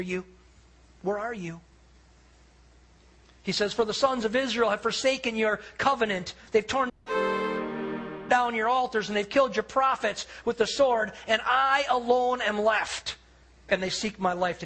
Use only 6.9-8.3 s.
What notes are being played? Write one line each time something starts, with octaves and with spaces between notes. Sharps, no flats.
D#3 G3 A#3 D#4 A4 C5